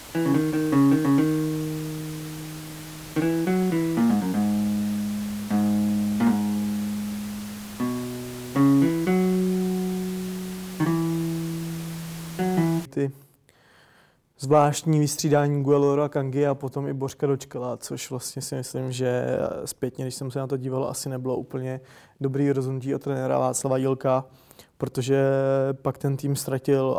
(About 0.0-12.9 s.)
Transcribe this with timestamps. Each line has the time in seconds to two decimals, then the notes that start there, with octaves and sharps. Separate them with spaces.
0.15 E3
0.25 C#3
0.34 D#3
0.53 D#3
0.72 C#3
0.91 D#3
1.05 C#3
1.18 D#3
3.16 D#3
3.22 E3
3.47 F#3
3.72 E3
3.97 A#2
4.09 G#2
4.22 F#2
4.34 G#2
5.50 G#2
6.20 A#2
6.27 G#2
7.80 B2
8.56 C#3
8.82 E3
9.07 F#3
10.80 D#3
10.86 E3
12.39 F#3
12.57 E3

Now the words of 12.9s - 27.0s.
ty zvláštní vystřídání Guelora, Kangi a potom i Božka dočkala, což vlastně si myslím, že zpětně, když jsem se na to díval, asi nebylo úplně dobrý rozhodnutí od trenéra Václava Jilka, protože pak ten tým ztratil